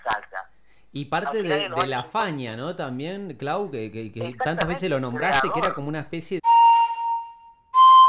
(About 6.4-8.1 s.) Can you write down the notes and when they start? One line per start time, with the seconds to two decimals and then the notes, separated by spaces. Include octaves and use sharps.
6.45 A#5
7.75 C6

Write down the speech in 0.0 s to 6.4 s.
salsa. Y parte de, la faña, ¿no? También, Clau, que, que- que Exactamente, tantas veces lo nombraste, que era como una especie